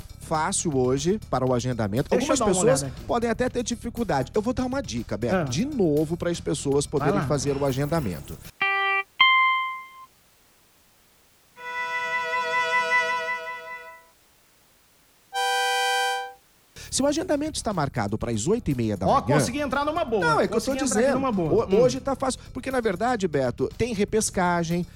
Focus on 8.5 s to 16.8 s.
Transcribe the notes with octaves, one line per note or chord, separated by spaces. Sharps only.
G4
C6
B4 E5
B4 G5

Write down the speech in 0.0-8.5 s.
fácil hoje para o agendamento. Deixa Algumas pessoas podem até ter dificuldade. Eu vou dar uma dica, Beto, Ah. de novo para as pessoas poderem fazer o agendamento.